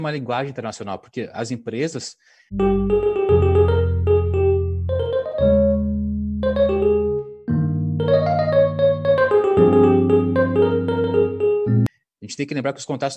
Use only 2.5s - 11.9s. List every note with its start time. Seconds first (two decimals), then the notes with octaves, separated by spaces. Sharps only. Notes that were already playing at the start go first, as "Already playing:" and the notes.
Already playing: G#1 G2 G3
2.60 G4
2.90 G#4
3.03 G#4
3.16 G4
3.29 F2 C3 F3 G#4
3.42 G4
3.55 G#4
3.68 A#4
4.07 G#4
4.34 G4
4.89 C5
5.00 A#4
5.13 C5
5.26 D#5
5.38 D#2 C#3 G#3 C#5
6.43 C5
6.56 C#5
6.69 G4
6.82 G#4
7.48 G2 D#3 A#3
8.00 A#4
8.08 C#5
8.13 D#5
8.26 F5
8.39 D#5
8.53 C#5
8.79 C#5
9.05 C#5
9.18 C5
9.31 G#4
9.44 G4
9.57 G2 F3 C4 G#4
9.73 G#4
9.84 G4
10.10 G#4
10.36 C5
10.56 G#4
10.62 A#4
10.88 A#4
11.04 A#4
11.14 G#4
11.40 G#4
11.66 A#2 G#3 C4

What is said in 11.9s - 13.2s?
a gente tem que lembrar que os contratos